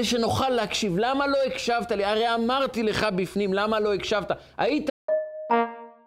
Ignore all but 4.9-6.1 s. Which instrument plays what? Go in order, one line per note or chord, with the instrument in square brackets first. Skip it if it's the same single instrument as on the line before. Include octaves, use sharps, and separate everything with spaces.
[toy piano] D#5
[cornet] A#3 [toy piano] A#5